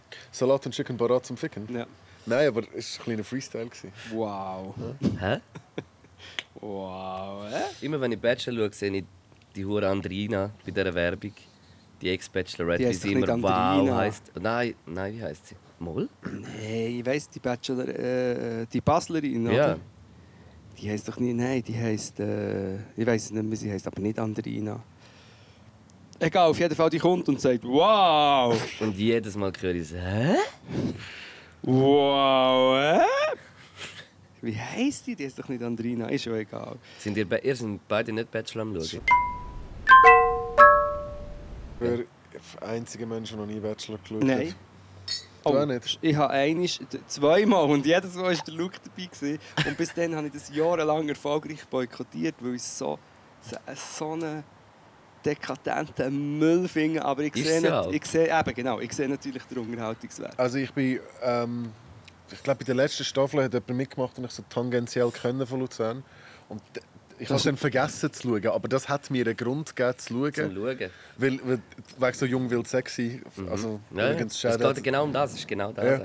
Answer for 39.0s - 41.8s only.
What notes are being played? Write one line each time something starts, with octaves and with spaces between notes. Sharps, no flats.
B5 C7
C6 G6 A6
A#4 F#5 C6 B6 E7
D5 C#6 E6 G#6